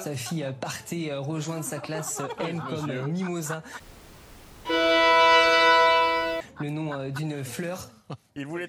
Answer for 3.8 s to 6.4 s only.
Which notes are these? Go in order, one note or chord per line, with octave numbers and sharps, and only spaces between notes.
E4 B4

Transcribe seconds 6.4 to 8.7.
le nom euh, d'une fleur. Il voulait